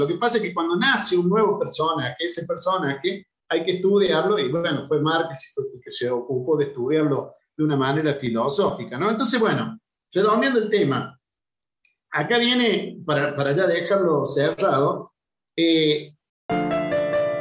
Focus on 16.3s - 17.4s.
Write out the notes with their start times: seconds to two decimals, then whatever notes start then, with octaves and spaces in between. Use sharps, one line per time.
16.49 D3 F3 A3 F5
16.71 E5
16.92 D5
17.13 D5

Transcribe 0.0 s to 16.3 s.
Lo que pasa es que cuando nace un nuevo personaje, ese personaje hay que estudiarlo, y bueno, fue Marx que se ocupó de estudiarlo de una manera filosófica, ¿no? Entonces, bueno, redondeando el tema, acá viene, para, para ya dejarlo cerrado, eh,